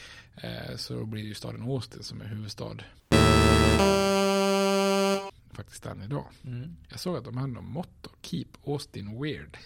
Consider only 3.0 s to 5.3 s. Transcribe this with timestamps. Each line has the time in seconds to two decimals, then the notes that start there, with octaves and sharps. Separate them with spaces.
3.11 D#2 A2 E5
3.79 G3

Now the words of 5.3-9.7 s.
faktiskt än idag. Mm. Jag såg att de hade något motto, Keep Austin Weird.